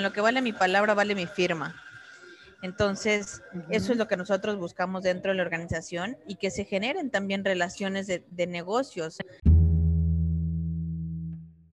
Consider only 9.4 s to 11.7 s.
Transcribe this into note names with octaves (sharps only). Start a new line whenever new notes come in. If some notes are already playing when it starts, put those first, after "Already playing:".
E2 D#3